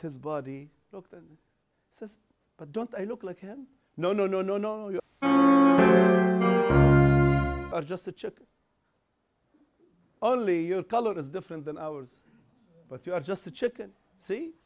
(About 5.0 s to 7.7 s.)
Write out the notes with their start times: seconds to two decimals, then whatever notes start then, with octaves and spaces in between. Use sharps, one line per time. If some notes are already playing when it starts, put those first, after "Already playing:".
5.23 A2 F3 C#4
5.78 F#3 A3 G4 C5
6.40 G3 A#3
6.70 C#2 F4